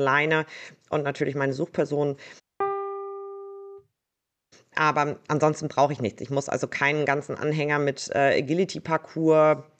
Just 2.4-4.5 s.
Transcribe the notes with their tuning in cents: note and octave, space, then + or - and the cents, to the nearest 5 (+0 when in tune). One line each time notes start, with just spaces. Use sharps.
G4 +15 D6 +35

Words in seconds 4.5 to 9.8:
aber ansonsten brauche ich nichts. Ich muss also keinen ganzen Anhänger mit äh, Agility-Parcours